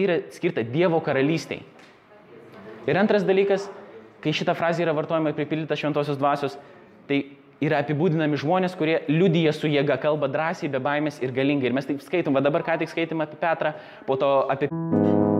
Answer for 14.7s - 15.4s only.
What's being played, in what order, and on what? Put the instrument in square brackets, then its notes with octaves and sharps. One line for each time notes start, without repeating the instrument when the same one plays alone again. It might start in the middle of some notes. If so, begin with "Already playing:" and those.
Already playing: [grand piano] E3
[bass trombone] G#2 [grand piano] B3
[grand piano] E3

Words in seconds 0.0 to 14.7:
tai yra skirta Dievo karalystiai. Ir antras dalykas, kai šita frazė yra vartojama pripildyta šventosios dvasios, tai yra apibūdinami žmonės, kurie liudyja su jėga, kalba drąsiai, be baimės ir galingai. Ir mes taip skaitom, va dabar ką tik skaitėme apie Petrą, po to apie